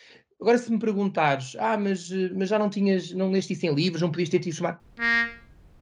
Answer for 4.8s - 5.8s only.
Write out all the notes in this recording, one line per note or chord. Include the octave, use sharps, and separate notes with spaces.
A#3